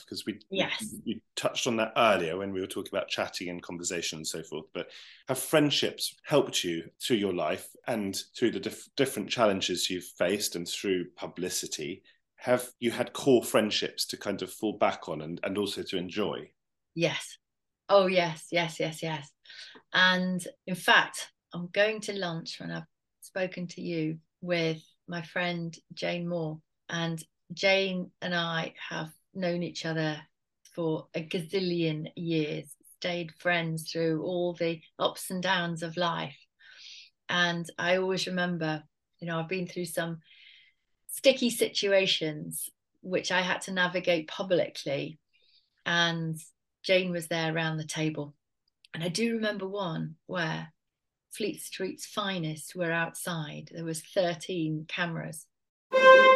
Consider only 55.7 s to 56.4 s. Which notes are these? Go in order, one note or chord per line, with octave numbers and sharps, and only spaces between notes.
C5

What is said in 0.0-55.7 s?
because we, yes. we, we touched on that earlier when we were talking about chatting and conversation and so forth. But have friendships helped you through your life and through the dif- different challenges you've faced and through publicity? Have you had core friendships to kind of fall back on and, and also to enjoy? Yes. Oh, yes, yes, yes, yes. And in fact, I'm going to lunch when I've spoken to you with my friend Jane Moore. And Jane and I have known each other for a gazillion years, stayed friends through all the ups and downs of life. And I always remember, you know, I've been through some sticky situations which I had to navigate publicly. And Jane was there around the table. And I do remember one where Fleet Street's finest were outside. There was 13 cameras.